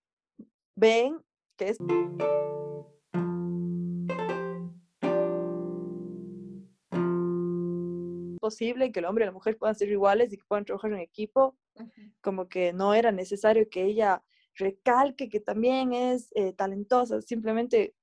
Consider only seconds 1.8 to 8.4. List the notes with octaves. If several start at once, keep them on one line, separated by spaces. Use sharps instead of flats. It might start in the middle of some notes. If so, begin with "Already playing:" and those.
Already playing: D2 C3 F3
F4 A4
A4 D5
F2 F3
C5
A4
G4 C5
C2 C3 F3 D4 G4
F2 C3 F3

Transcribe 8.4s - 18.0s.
posible que el hombre y la mujer puedan ser iguales y que puedan trabajar en equipo, como que no era necesario que ella recalque que también es eh, talentosa, simplemente